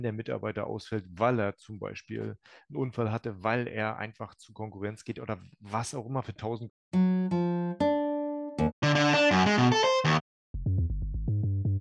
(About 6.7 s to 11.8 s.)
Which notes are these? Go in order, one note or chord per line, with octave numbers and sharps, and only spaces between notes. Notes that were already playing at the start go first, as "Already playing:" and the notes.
F#3
F3
D4
D#2
D3
D3
D4
F#2
G#3
B2
A4
C5
D#2
F1
F#2
E2
G1
G1
G#1
G#2
G2
G2